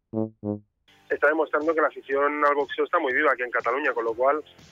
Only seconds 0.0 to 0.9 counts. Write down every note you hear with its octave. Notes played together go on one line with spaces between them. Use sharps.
A2
G#2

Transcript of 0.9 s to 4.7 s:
está demostrando que la afición al boxeo está muy viva aquí en Cataluña, con lo cual,